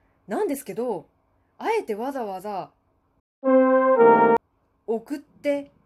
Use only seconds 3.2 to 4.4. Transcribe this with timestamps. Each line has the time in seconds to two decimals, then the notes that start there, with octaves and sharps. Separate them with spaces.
3.44 C4 C5
3.96 G2 D#3 A3 A#3 C4 A#4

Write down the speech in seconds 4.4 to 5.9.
送って